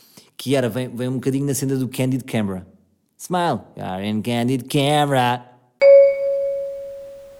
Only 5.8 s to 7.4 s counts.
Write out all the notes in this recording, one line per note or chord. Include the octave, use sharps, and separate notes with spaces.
C#5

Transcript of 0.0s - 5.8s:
Que era, vem, vem um bocadinho na cena do Candid Camera. Smile. You are in Candid Camera.